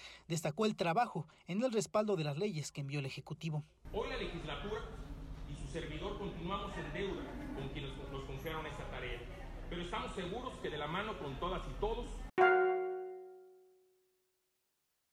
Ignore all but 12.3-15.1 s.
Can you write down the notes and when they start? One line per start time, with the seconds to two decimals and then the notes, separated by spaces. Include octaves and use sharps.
12.38 F#4 F5